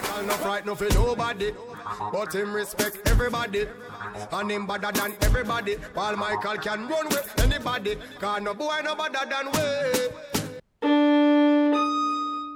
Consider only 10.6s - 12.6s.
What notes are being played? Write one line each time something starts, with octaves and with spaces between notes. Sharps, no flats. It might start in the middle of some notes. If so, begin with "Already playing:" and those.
D4
D#6